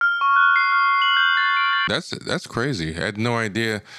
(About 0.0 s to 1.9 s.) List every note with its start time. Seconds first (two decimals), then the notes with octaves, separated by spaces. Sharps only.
0.01 F6
0.21 C#6
0.36 F#6
0.56 C7
0.72 F6
1.02 F#7
1.17 G6
1.37 A6
1.57 D7
1.73 A6